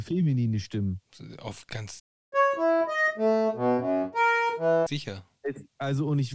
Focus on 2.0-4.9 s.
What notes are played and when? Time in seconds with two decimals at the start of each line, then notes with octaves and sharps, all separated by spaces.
2.34 C#5
2.57 E4
2.88 D#5
3.18 A3
3.56 B2
3.77 F#2
4.15 A#4
4.58 E3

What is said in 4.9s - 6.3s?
sicher. Also, und ich